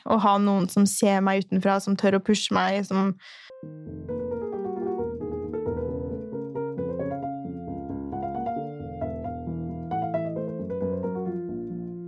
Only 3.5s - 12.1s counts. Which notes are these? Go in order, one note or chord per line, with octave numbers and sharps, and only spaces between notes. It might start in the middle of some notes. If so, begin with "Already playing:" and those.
Already playing: C5
D#3
F1
A#3 B4
B4
A#3 A#4
G#4
G3 G4
F#4
A#3 F4
G4
F#4
E1 A#4
D#2 G#4
G#4
D#2
A4
E1 A#4
B4
C#3
A3
C#3 A#4
C#3 A#4
F2 B4
C5
C#3 C#5
F5
C#3 F5
F2
C#2
C#2
C#2 F#5
F5
A#3 F#5
F5
D3
E1
E1 E5
E1 F5
E3
E3
A2 F#5
F5
E3 E5
D#5
A3 C5
C5
F#2
B4
F#2 B4
C5
F#2 A#4
F#4
F3 F4
A#1
F3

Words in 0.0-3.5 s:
Å ha noen som ser meg utenfra, som tør å pushe meg, som,